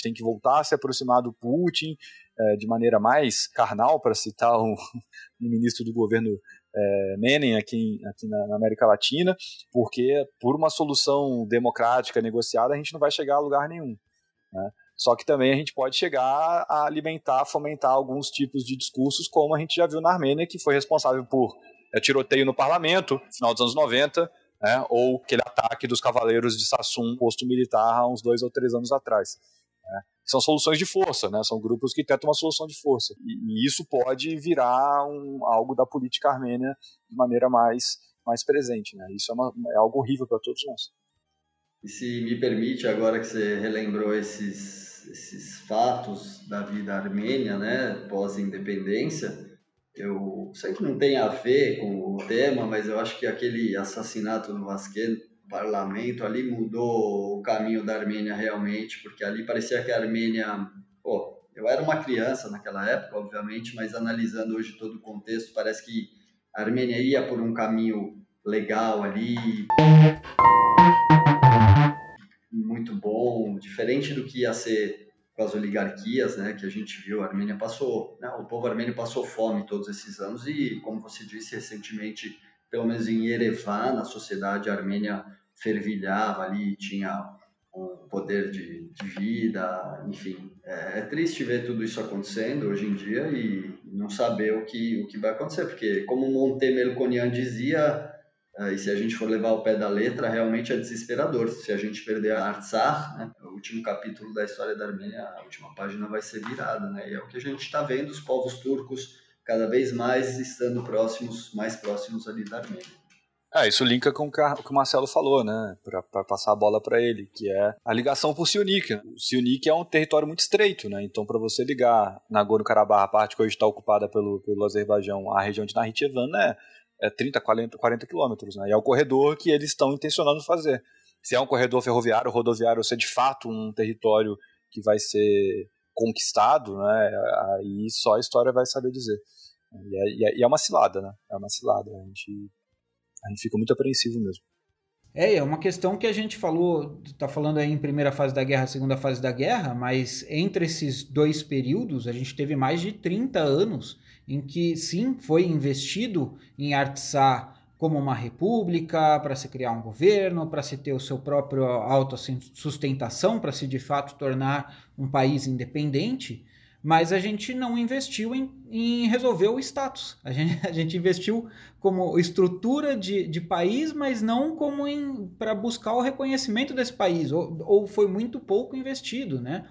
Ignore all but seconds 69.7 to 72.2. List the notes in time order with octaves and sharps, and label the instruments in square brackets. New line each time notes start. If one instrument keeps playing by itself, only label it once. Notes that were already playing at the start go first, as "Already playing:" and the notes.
Already playing: [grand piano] A5
[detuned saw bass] D#3
[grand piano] C6
A#5
[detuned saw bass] F3 [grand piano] A#5
[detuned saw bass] D#3 [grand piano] A#5
[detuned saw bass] D3
[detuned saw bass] C3 [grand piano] A5
[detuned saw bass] A#2
A2
G2
D3